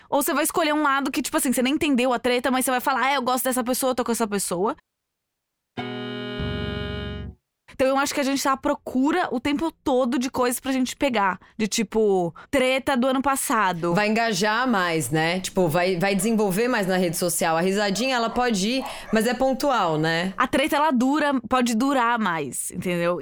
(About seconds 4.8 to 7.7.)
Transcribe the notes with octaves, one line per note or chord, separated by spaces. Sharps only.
B2 G#3 F#5
C#2 F#2 A#2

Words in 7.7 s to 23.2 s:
Então, eu acho que a gente tá à procura o tempo todo de coisas pra gente pegar. De tipo, treta do ano passado. Vai engajar mais, né? Tipo, vai, vai desenvolver mais na rede social. A risadinha, ela pode ir, mas é pontual, né? A treta, ela dura, pode durar mais, entendeu?